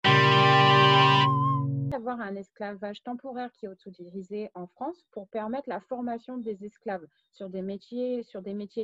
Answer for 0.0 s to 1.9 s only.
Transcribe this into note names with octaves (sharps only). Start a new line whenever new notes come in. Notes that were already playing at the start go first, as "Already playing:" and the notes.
A#2 C#3 G3 G4 C6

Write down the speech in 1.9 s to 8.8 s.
avoir un esclavage temporaire qui est autorisé en France pour permettre la formation des esclaves sur des métiers, sur des métiers